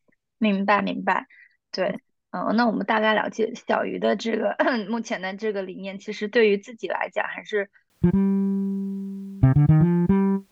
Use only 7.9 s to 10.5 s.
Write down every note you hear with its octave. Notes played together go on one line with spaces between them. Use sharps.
F3
G3
C3
D3
D#3
F3
G3